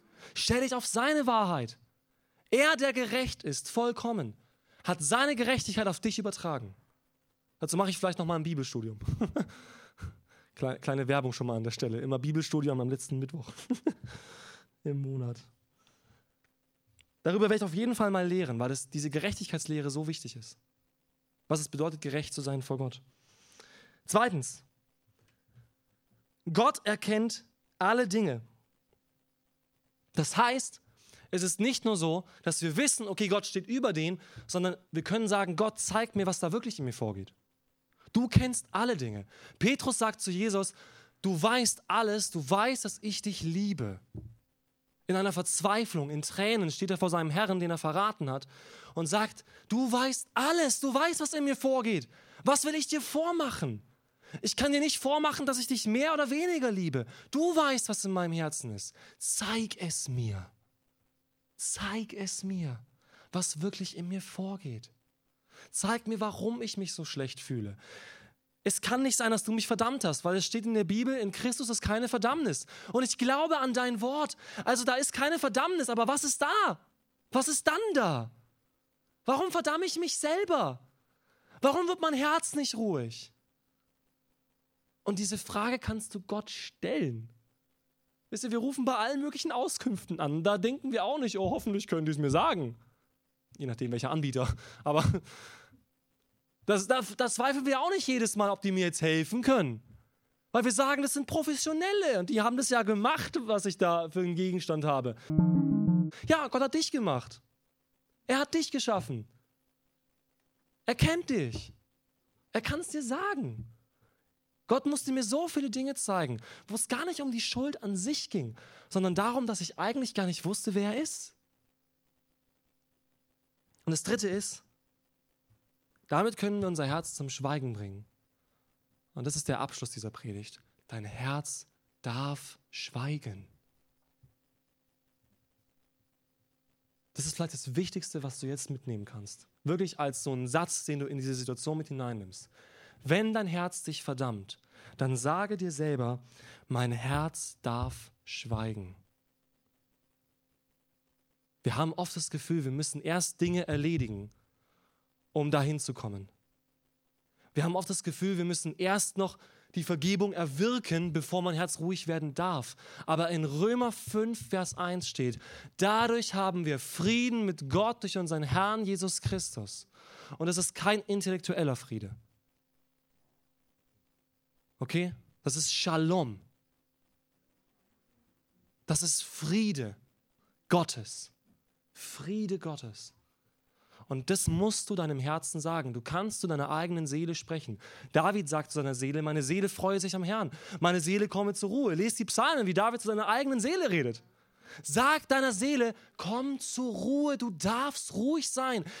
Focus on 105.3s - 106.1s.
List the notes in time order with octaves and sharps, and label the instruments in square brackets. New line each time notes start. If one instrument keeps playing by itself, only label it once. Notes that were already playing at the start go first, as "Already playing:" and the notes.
Already playing: [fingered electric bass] D#3
[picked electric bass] F3
C#4
G#3
F3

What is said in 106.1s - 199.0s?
Ja, Gott hat dich gemacht. Er hat dich geschaffen. Er kennt dich. Er kann es dir sagen. Gott musste mir so viele Dinge zeigen, wo es gar nicht um die Schuld an sich ging, sondern darum, dass ich eigentlich gar nicht wusste, wer er ist. Und das Dritte ist, damit können wir unser Herz zum Schweigen bringen. Und das ist der Abschluss dieser Predigt. Dein Herz darf schweigen. Das ist vielleicht das Wichtigste, was du jetzt mitnehmen kannst. Wirklich als so einen Satz, den du in diese Situation mit hineinnimmst. Wenn dein Herz dich verdammt, dann sage dir selber, mein Herz darf schweigen. Wir haben oft das Gefühl, wir müssen erst Dinge erledigen, um dahin zu kommen. Wir haben oft das Gefühl, wir müssen erst noch die Vergebung erwirken, bevor mein Herz ruhig werden darf. Aber in Römer 5, Vers 1 steht, dadurch haben wir Frieden mit Gott durch unseren Herrn Jesus Christus. Und es ist kein intellektueller Friede. Okay? Das ist Shalom. Das ist Friede Gottes. Friede Gottes. Und das musst du deinem Herzen sagen. Du kannst zu deiner eigenen Seele sprechen. David sagt zu seiner Seele, meine Seele freue sich am Herrn. Meine Seele komme zur Ruhe. Lest die Psalmen, wie David zu seiner eigenen Seele redet. Sag deiner Seele, komm zur Ruhe, du darfst ruhig sein,